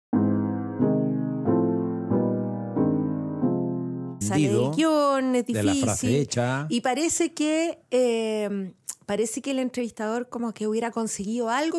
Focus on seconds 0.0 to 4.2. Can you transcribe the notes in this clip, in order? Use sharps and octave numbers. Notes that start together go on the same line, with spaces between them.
G#2 E3 G#3 C4
C3 D#3 G#3
A2 F3 A3 C4
A#2 G3 B3 D#4
G2 D#3 G#3 C4
C3 F3 G#3 C4